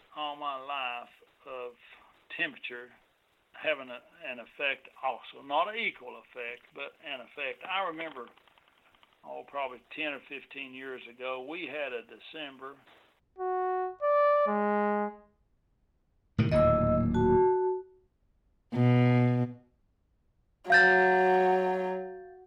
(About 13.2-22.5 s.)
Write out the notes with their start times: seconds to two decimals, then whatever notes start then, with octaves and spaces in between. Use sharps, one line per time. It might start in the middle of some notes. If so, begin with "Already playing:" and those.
13.38 F#4
14.03 D5
14.47 G#3
16.38 A2 C3 D#3
16.52 D1 D#2 A#2 D#5 E6
17.14 F#4 A5
18.75 B2
20.70 F#3 F5 G6 A6